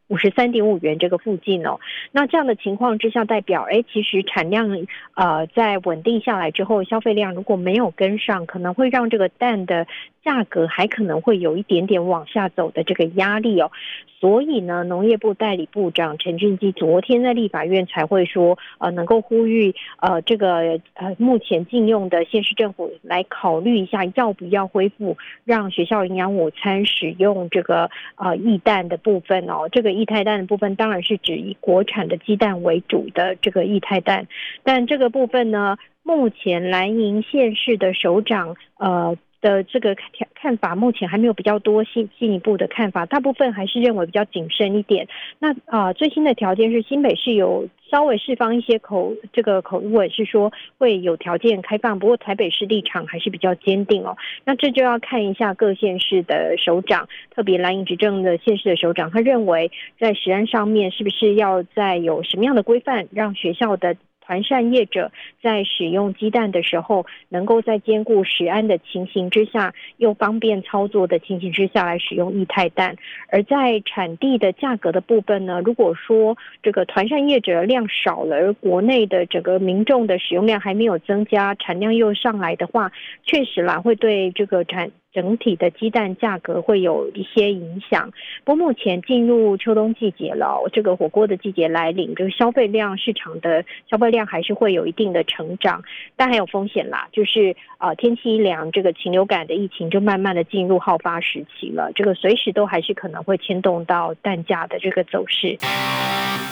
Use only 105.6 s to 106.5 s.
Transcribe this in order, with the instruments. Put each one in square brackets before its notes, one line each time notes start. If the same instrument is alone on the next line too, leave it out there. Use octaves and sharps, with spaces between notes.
[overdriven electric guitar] C3 G3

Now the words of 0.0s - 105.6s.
五十三点五元这个附近哦，那这样的情况之下，代表哎，其实产量呃在稳定下来之后，消费量如果没有跟上，可能会让这个蛋的价格还可能会有一点点往下走的这个压力哦。所以呢，农业部代理部长陈俊基昨天在立法院才会说，呃，能够呼吁呃这个呃目前禁用的县市政府来考虑一下，要不要恢复让学校营养午餐使用这个呃易蛋的部分哦。这个液态氮的部分当然是指以国产的鸡蛋为主的这个液态氮，但这个部分呢，目前蓝营县市的首长呃。的这个看看法，目前还没有比较多进进一步的看法，大部分还是认为比较谨慎一点。那啊、最新的条件是新北市有稍微释放一些口这个口吻，是说会有条件开放，不过台北市立场还是比较坚定哦。那这就要看一下各县市的首长，特别蓝营执政的县市的首长，他认为在实安上面是不是要在有什么样的规范，让学校的。团扇业者在使用鸡蛋的时候，能够在兼顾食安的情形之下，又方便操作的情形之下来使用液态氮。而在产地的价格的部分呢，如果说这个团扇业者量少了，而国内的整个民众的使用量还没有增加，产量又上来的话，确实啦，会对这个产。整体的鸡蛋价格会有一些影响，不过目前进入秋冬季节了，这个火锅的季节来临，这个消费量市场的消费量还是会有一定的成长，但还有风险啦，就是、呃、天气一凉，这个禽流感的疫情就慢慢的进入好发时期了，这个随时都还是可能会牵动到蛋价的这个走势。